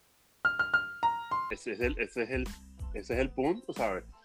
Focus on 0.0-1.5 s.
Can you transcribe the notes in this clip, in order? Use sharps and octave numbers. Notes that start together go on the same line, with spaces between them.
F6
F6
F6
A#5
C6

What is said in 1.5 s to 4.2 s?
es el, ese, es el, ese es el punto, ¿sabes?